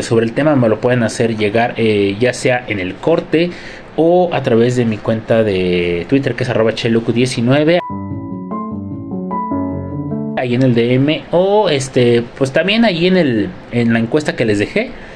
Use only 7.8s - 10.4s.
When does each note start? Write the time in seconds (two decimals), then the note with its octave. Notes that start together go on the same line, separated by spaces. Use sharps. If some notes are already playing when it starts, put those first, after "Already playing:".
Already playing: B5
7.90 G2
8.10 A1
8.30 F#3
8.51 A3 C6
8.71 G2
8.91 A1
9.11 F#3
9.31 A3 B5
9.51 F#2
9.71 F#1
9.91 D3
10.11 A3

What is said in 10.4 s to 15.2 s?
ahí en el DM o este pues también ahí en el en la encuesta que les dejé